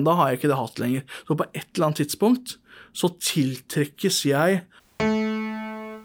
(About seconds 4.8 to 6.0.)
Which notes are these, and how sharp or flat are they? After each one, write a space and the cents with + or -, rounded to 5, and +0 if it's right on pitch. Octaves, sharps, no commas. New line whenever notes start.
A3 -20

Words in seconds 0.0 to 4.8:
Da har jeg ikke det hatet lenger. Så på et eller annet tidspunkt så tiltrekkes jeg